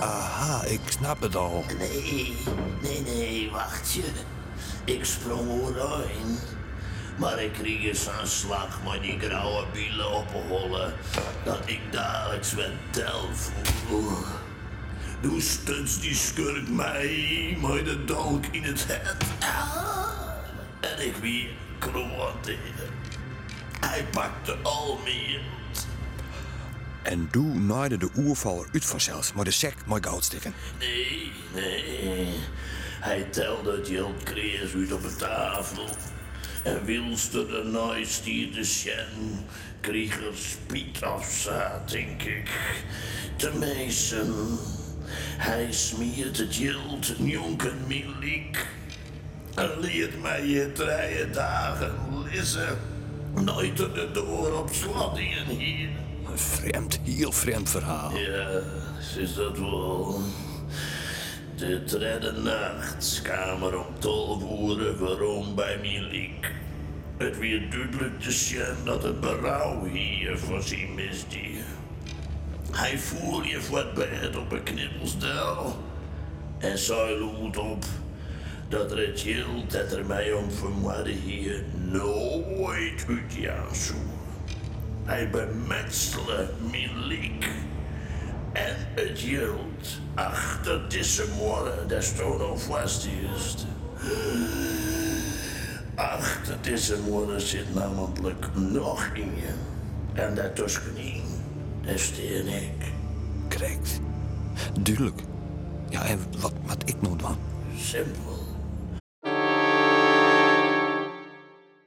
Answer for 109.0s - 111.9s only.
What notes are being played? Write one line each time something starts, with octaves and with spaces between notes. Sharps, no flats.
D3 F3 D#4 G4 A4 C#5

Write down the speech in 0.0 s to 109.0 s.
Aha, ik snap het al. Nee, nee, nee, wacht je. Ik sprong erin. Maar ik kreeg eens een slag met die grauwe bielen opgehollen. Dat ik dagelijks werd tel voel. Toen stuts die schurk mij met de dolk in het het. En ik weer kroonte. Hij pakte al meer. En doe naaide de oervaller uit vanzelfs, maar de sek met goudstikken. Nee, nee. Hij telde het geld kreeg uit op de tafel. En wilste de naaistier de sjen, kreeg er spiet afzaat, denk ik. Te meisen. Hij smeert het geld een jonken milik. En leert mij je drie dagen lissen. Nooit de door op sladdingen hier. Een vreemd, heel vreemd verhaal. Ja, is dat wel. De derde nacht kamer om tolf uur waarom bij Milik. Het weer duidelijk te zien dat het berouw hier voor zijn misdier. Hij voer je voor het bed op een knippelsdel en zei luid op dat het geld dat er mij om vermoeden hier nooit uit zou. Hij bemetselde Milik. En het geld achter deze morgen, dat stond nog vast eerst. Achter deze morgen zit namelijk nog in je. En daartussenin, daar steen ik. Correct. Duidelijk. Ja, en wat, wat ik nou doen? Simpel.